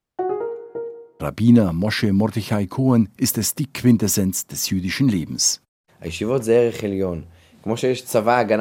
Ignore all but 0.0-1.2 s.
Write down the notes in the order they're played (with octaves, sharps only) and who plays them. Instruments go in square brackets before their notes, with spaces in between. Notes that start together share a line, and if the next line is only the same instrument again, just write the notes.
[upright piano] F#4
G#4
A#4
A#4